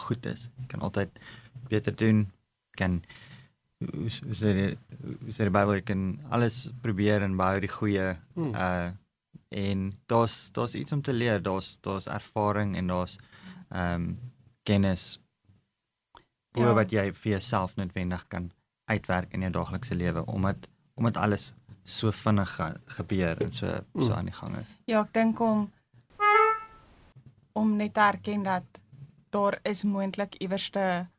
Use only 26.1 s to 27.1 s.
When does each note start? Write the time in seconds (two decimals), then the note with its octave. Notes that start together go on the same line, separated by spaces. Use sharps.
26.21 G#4
26.34 A4